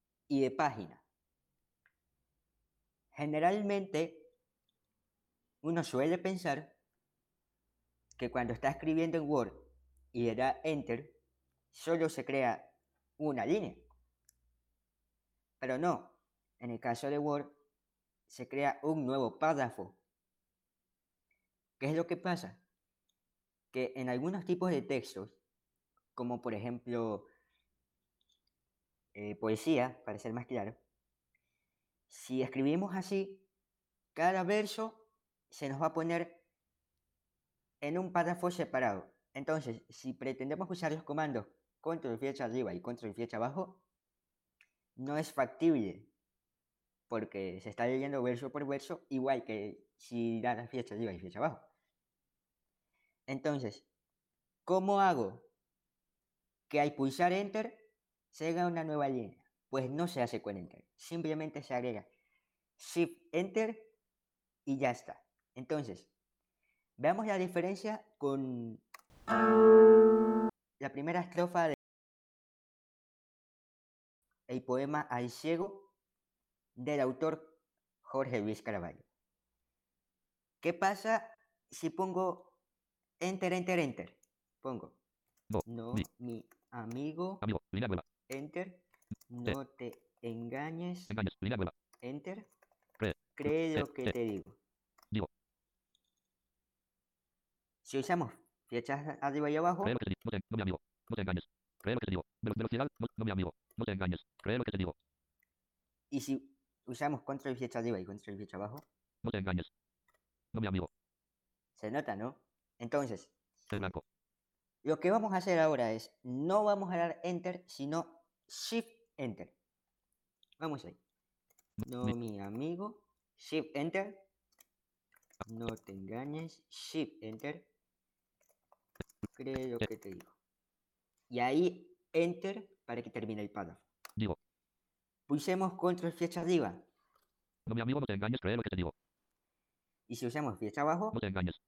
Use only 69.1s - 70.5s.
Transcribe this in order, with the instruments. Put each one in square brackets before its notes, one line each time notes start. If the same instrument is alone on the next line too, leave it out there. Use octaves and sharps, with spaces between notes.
[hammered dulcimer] A#2 A3 A4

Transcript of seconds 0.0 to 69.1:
y de página. Generalmente, uno suele pensar que cuando está escribiendo en Word y le da Enter, solo se crea una línea. Pero no, en el caso de Word, se crea un nuevo párrafo. ¿Qué es lo que pasa? Que en algunos tipos de textos, como por ejemplo eh, poesía, para ser más claro, si escribimos así, cada verso se nos va a poner en un párrafo separado. Entonces, si pretendemos usar los comandos control flecha arriba y control flecha abajo, no es factible, porque se está leyendo verso por verso, igual que si da la flecha arriba y flecha abajo. Entonces, ¿cómo hago que al pulsar Enter se haga una nueva línea? Pues no se hace con Enter, simplemente se agrega Shift Enter y ya está. Entonces, veamos la diferencia con